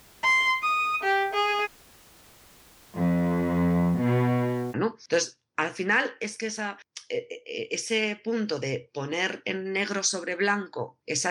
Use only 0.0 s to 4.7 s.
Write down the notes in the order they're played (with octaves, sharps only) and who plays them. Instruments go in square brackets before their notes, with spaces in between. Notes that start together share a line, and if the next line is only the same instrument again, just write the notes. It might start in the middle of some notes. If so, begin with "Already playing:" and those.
[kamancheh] C6
D#6
G4
G#4
[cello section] F2
B2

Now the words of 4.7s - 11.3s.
¿no? Entonces, al final es que esa, ese punto de poner en negro sobre blanco esa